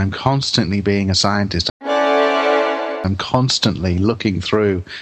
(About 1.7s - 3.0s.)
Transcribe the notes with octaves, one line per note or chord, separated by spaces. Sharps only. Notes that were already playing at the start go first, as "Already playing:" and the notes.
C#4 E4 A4 C5 D5 F#5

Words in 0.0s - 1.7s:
I'm constantly being a scientist.